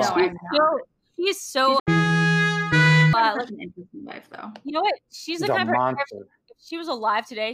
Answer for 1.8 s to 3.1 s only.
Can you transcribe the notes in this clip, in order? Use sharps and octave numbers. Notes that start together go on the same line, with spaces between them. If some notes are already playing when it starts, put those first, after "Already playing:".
E3 G#4
D#3 B4